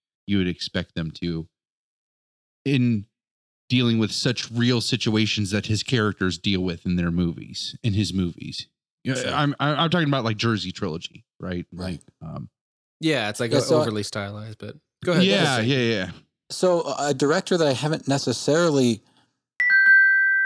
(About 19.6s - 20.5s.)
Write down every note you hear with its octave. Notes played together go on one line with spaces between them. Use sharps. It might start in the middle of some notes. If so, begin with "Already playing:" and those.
Already playing: B6
G6
G6